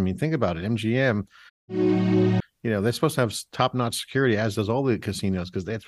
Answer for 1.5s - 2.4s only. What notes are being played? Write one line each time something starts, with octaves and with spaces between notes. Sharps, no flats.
A2 F#3 D#4 F#4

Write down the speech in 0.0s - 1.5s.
I mean, think about it. MGM